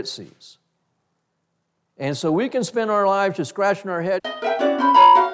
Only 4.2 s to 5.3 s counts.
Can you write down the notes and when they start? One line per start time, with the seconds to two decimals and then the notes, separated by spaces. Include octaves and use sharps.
4.24 D#5
4.42 A#4 E5 G5
4.59 C#4 E4 F#4 D5
4.78 C#4 C5 B5
4.94 F4 C#5 A#5 B5
5.15 F#4 F5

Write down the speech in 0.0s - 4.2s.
it sees. And so we can spend our lives just scratching our head